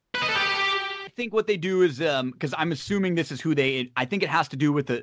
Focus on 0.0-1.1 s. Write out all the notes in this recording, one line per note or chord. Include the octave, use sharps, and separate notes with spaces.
B4
D#5
A4
G4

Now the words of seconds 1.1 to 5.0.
think what they do is because um, I'm assuming this is who they. I think it has to do with the,